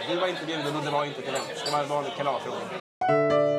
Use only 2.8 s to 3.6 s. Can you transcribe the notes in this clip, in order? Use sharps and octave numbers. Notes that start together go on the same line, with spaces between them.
F#5
D3 E5
D5